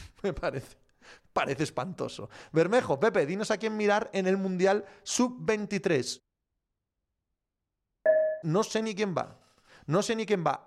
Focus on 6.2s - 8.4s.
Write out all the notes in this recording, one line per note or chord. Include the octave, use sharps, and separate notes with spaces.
D#5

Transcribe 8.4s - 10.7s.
No sé ni quién va. No sé ni quién va.